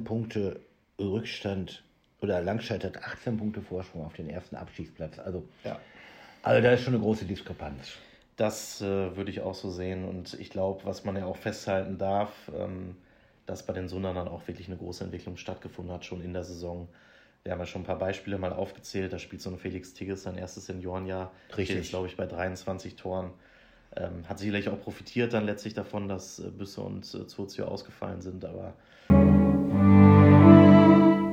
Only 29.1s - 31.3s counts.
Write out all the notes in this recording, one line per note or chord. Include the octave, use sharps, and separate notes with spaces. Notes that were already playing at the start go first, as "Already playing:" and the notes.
Already playing: E2 D3 G3 C#4
G2 D3 G3 B3 D4
E4